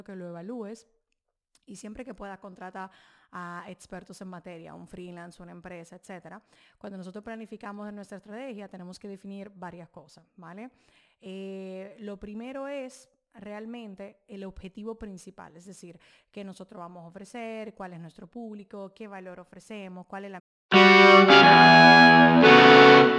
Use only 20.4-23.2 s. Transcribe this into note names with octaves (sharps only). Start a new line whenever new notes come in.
G3 F#4
G3 C#4 G#4 F5
E2 G#5
C#3 A3 B3 F#4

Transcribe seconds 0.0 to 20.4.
que lo evalúes, y siempre que puedas contratar a expertos en materia, un freelance, una empresa, etc. Cuando nosotros planificamos nuestra estrategia tenemos que definir varias cosas, ¿vale? Eh, lo primero es realmente el objetivo principal, es decir, qué nosotros vamos a ofrecer, cuál es nuestro público, qué valor ofrecemos, cuál es la